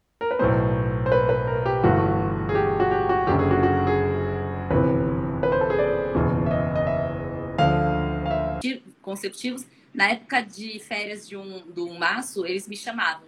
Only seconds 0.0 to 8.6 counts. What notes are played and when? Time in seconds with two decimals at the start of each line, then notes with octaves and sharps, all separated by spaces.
0.21 A#4
0.31 B4
0.39 B1 A2 F#3 B3 C5
1.06 C5
1.12 B4
1.29 B4
1.47 A#4
1.66 G4
1.83 G1 G2 E3 A3 F#4
2.49 G#4
2.55 G4
2.80 F#4
2.91 G4
3.09 F#4
3.27 F#1 F#2 D3 G4
3.39 G#4
3.51 F#4
3.63 F#4
3.87 G#4
4.71 G1 F2 C3 E3 B4
5.43 B4
5.52 C5
5.61 A4
5.70 G#4
5.79 D5
6.15 F#1 E2 B2
6.46 E5
6.51 D#5
6.76 D#5
6.87 E5
7.58 D2 D3 F3 F5
8.26 F5
8.31 E5